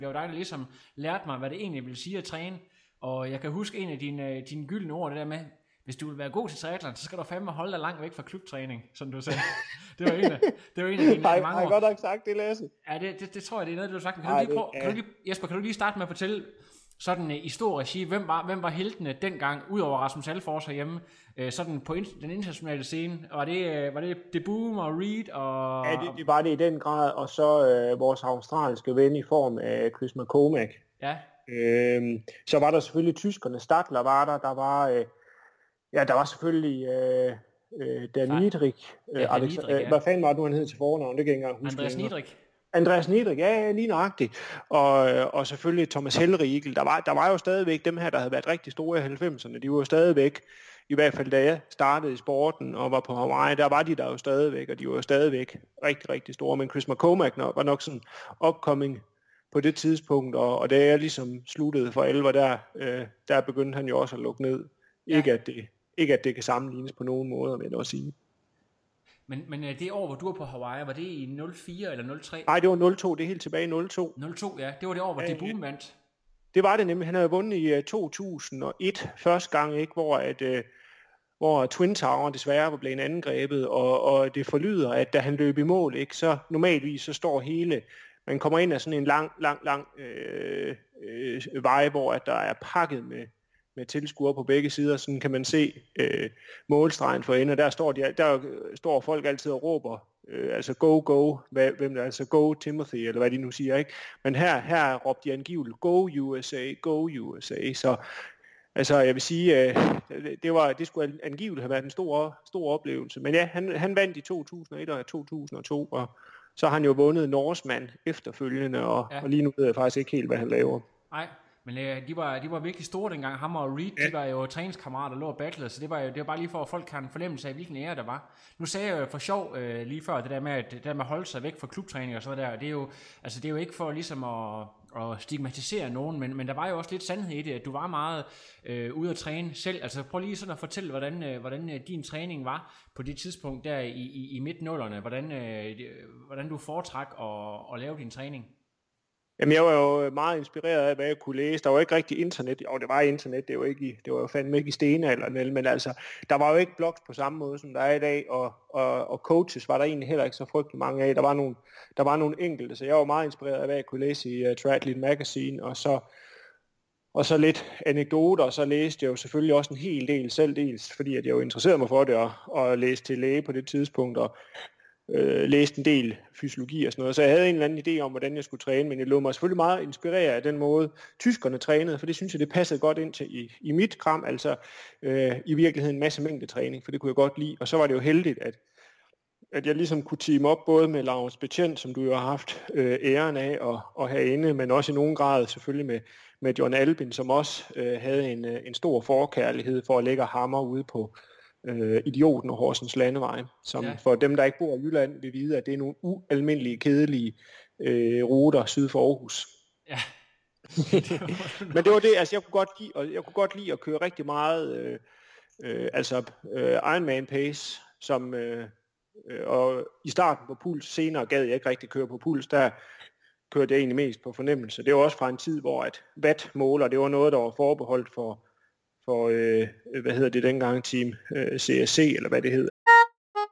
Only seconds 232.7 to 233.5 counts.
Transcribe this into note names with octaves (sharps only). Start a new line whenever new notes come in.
A#4 A#5
G#4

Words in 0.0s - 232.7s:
Det var dig, der ligesom lærte mig, hvad det egentlig vil sige at træne. Og jeg kan huske en af dine, dine gyldne ord, det der med, hvis du vil være god til triathlon, så skal du fandme holde dig langt væk fra klubtræning, som du sagde. Det var en af, det var en af dine Ej, mange ord. Har godt nok sagt det, Lasse? Ja, det, det, det, tror jeg, det er noget, du har sagt. Kan, Ej, du lige prøve, det, ja. kan du lige, Jesper, kan du lige starte med at fortælle sådan uh, i stor regi, hvem var, hvem var heltene dengang, udover Rasmus Alfors herhjemme, uh, sådan på den internationale scene? Var det, var det De Boom og Reed? Og... Ja, det, det var det i den grad, og så uh, vores australske ven i form af Chris McCormack. Ja, Øh, så var der selvfølgelig tyskerne, Stadler var der, der var, øh, ja, der var selvfølgelig øh, øh, Dan Niedrig, øh, ja, Alex, Niedrig, ja. hvad fanden var det nu, han hed til fornavn, det kan jeg ikke engang huske. Andreas Niedrig. Andreas Niedrig, ja, lige nøjagtigt. Og, og selvfølgelig Thomas Helrigel. Der var, der var jo stadigvæk dem her, der havde været rigtig store i 90'erne. De var jo stadigvæk, i hvert fald da jeg startede i sporten og var på Hawaii, der var de der jo stadigvæk, og de var jo stadigvæk rigtig, rigtig store. Men Chris McCormack var nok sådan upcoming på det tidspunkt, og, og da jeg ligesom sluttede for alvor der, øh, der begyndte han jo også at lukke ned. Ja. Ikke, at det, ikke at det kan sammenlignes på nogen måde, vil jeg også sige. Men, men øh, det år, hvor du var på Hawaii, var det i 04 eller 03? Nej, det var 02, det er helt tilbage i 02. 02, ja. Det var det år, hvor ja, Boom vandt. Det var det nemlig. Han havde vundet i 2001 øh, første gang, ikke, hvor at, uh, hvor Twin Tower desværre var blevet angrebet, og, og det forlyder, at da han løb i mål, ikke, så normalvis så står hele man kommer ind af sådan en lang, lang, lang øh, øh, vej, hvor at der er pakket med, med tilskuere på begge sider. Sådan kan man se øh, målstregen for enden, og der står, de, der står folk altid og råber, øh, altså go, go, hvad, hvem der, altså go Timothy, eller hvad de nu siger, ikke? Men her, her råbte de angiveligt, go USA, go USA, så Altså, jeg vil sige, øh, det, var, det skulle angiveligt have været en stor, stor oplevelse. Men ja, han, han vandt i 2001 og 2002, og så har han jo vundet Norseman efterfølgende, og, ja. og lige nu ved jeg faktisk ikke helt, hvad han laver. Nej, men øh, de, var, de var virkelig store dengang. Ham og Reed, ja. de var jo træningskammerater, lå og battlede, så det var jo det var bare lige for, at folk kan fornemmelse af, hvilken ære der var. Nu sagde jeg jo for sjov øh, lige før, det der, med, at, det der med at holde sig væk fra klubtræning og sådan der, det er jo, altså, det er jo ikke for ligesom at, at stigmatisere nogen, men, men der var jo også lidt sandhed i det, at du var meget øh, ude at træne selv. Altså prøv lige sådan at fortælle, hvordan, øh, hvordan øh, din træning var på det tidspunkt der i, i, i midt-nullerne, hvordan, øh, hvordan du foretræk at, at lave din træning. Jamen, jeg var jo øh, meget inspireret af, hvad jeg kunne læse. Der var ikke rigtig internet. Jo, det var internet. Det var, ikke i, det var jo fandme ikke i stenalderen, men altså, der var jo ikke blogs på samme måde, som der er i dag, og, og, og coaches var der egentlig heller ikke så frygtelig mange af. Der var nogle, der var nogle enkelte, så jeg var meget inspireret af, hvad jeg kunne læse i uh, Triathlete Magazine, og så, og så lidt anekdoter, og så læste jeg jo selvfølgelig også en hel del selv dels, fordi at jeg jo interesserede mig for det, og, og læste til læge på det tidspunkt, og øh, læste en del fysiologi og sådan noget, så jeg havde en eller anden idé om, hvordan jeg skulle træne, men jeg lå mig selvfølgelig meget inspirere af den måde, tyskerne trænede, for det synes jeg, det passede godt ind til i, i mit kram, altså øh, i virkeligheden en masse mængdetræning, for det kunne jeg godt lide, og så var det jo heldigt, at at jeg ligesom kunne team op både med Lars Betjent, som du jo har haft øh, æren af at, at have inde, men også i nogen grad selvfølgelig med, med John Albin, som også øh, havde en, øh, en stor forkærlighed for at lægge hammer ude på, øh, Idioten og Horsens Landevej, som ja. for dem, der ikke bor i Jylland, vil vide, at det er nogle ualmindelige, kedelige øh, ruter syd for Aarhus. Ja. Men det var det, altså jeg kunne godt lide, og jeg kunne godt lide at køre rigtig meget, øh, øh, altså øh, Ironman pace, som, øh, øh, og i starten på puls, senere gad jeg ikke rigtig køre på puls, der kørte jeg egentlig mest på fornemmelse. Det var også fra en tid, hvor at wattmåler, det var noget, der var forbeholdt for for, øh, hvad hedder det dengang, team øh, CSC, eller hvad det hed.